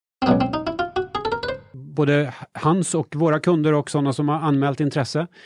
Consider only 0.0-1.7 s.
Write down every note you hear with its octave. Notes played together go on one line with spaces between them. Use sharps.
C4
C#2 B2 F#3 B3
C4
D#4
E4
F4
F#4
G#4
A4
A#4
B4
C5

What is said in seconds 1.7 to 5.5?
både hans och våra kunder och sådana som har anmält intresse